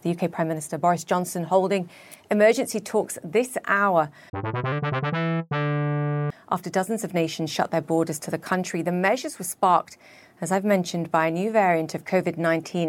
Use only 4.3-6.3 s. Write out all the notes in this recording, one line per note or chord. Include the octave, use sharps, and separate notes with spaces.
G2
A2
B2
C3
D3
D3
C3
D3
E3
D3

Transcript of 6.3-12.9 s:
after dozens of nations shut their borders to the country. The measures were sparked, as I've mentioned, by a new variant of COVID 19.